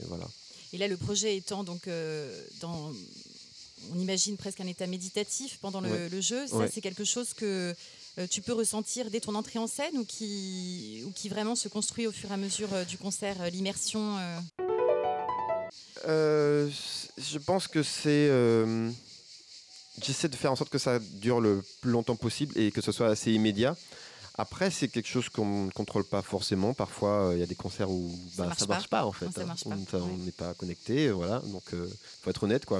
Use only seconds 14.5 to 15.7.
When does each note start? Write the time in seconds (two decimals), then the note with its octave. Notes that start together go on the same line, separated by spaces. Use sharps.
14.59 F#4
14.68 A4
14.78 B4
14.88 D5
15.04 F#5
15.19 A5
15.29 B5
15.39 A5
15.49 E5